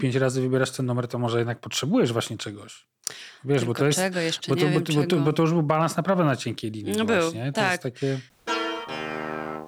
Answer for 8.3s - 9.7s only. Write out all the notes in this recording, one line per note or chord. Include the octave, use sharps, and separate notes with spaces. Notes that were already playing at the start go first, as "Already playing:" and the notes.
A3 B3 E4 A#4
D#2 C3